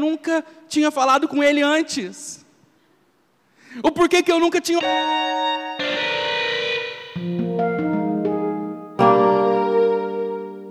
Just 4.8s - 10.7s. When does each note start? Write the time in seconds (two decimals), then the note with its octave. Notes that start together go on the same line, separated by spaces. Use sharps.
4.81 D#4 C#5 F#5 A#5
5.80 D4 F4 C5 D5
5.96 A#4 B4
7.16 F3
7.39 A#3
7.59 F5
7.79 D#4
7.93 G#3
8.25 G#4
8.99 G3 A#3 D4 A#4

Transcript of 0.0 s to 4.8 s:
nunca tinha falado com ele antes. O porquê que eu nunca tinha